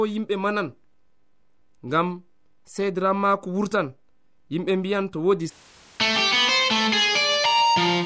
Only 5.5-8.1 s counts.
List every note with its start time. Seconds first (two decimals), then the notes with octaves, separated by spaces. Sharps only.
6.01 A3
6.16 G4
6.32 B3
6.49 C5
6.71 A3
6.93 G#4
7.15 D5
7.45 A#5
7.77 F3